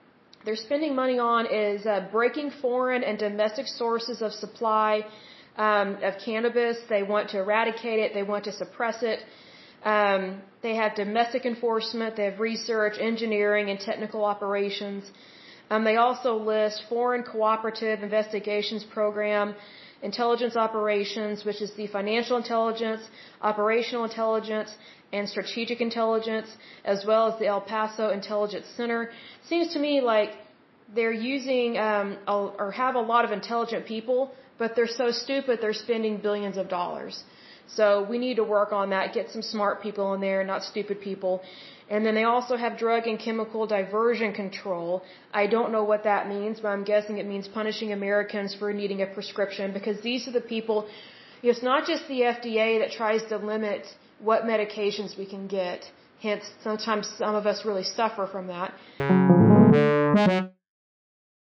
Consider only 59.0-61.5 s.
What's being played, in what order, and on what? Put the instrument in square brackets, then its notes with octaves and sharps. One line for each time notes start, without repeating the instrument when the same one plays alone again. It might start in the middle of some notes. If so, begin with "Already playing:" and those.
Already playing: [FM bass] C#3
[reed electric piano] F#3
F3
A2
F#3
G#3
B3
A3
[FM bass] D3
G#3
F#3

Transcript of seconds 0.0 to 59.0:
they're spending money on is uh, breaking foreign and domestic sources of supply um, of cannabis. They want to eradicate it. They want to suppress it. Um, they have domestic enforcement. They have research, engineering, and technical operations. Um, they also list Foreign Cooperative Investigations Program, Intelligence Operations, which is the financial intelligence, operational intelligence, and strategic intelligence, as well as the El Paso Intelligence Center. Seems to me like they're using um, a, or have a lot of intelligent people, but they're so stupid they're spending billions of dollars. So we need to work on that, get some smart people in there, not stupid people. And then they also have drug and chemical diversion control. I don't know what that means, but I'm guessing it means punishing Americans for needing a prescription because these are the people, it's not just the FDA that tries to limit what medications we can get. Hence, sometimes some of us really suffer from that.